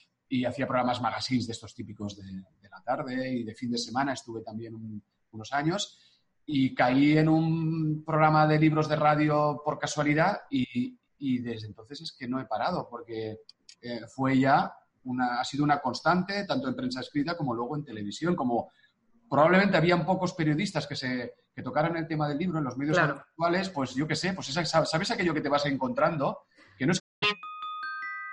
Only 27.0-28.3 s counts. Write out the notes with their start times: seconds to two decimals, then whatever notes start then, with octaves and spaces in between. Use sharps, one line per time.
27.23 G#3 D#7
27.43 D#6
27.62 D#6
27.83 G6
28.02 B6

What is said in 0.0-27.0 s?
y hacía programas magazines de estos típicos de, la tarde y de fin de semana. Estuve también unos años y caí en un programa de libros de radio por casualidad y, desde entonces es que no he parado porque eh, fue ya una, ha sido una constante tanto en prensa escrita como luego en televisión, como probablemente habían pocos periodistas que se que tocaran el tema del libro en los medios actuales, pues yo qué sé, pues sabes aquello que te vas encontrando, que no es